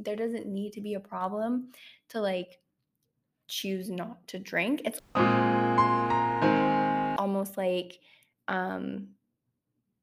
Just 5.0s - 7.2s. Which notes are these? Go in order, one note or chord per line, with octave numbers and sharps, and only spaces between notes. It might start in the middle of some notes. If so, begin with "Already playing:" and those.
A#2 G#3 C4 D#6
C6
A#5
D#3 G#3 C4 G#5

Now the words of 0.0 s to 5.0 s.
there doesn't need to be a problem to like choose not to drink. It's